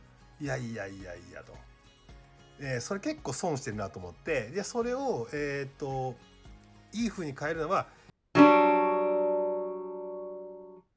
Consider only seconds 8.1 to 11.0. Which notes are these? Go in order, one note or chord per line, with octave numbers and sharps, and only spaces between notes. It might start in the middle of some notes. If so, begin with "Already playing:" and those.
F#3 G3 D4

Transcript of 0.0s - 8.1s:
いやいやいやいやと、えー、それ結構損してるなと思ってでそれをえっ、といい風に変えるのは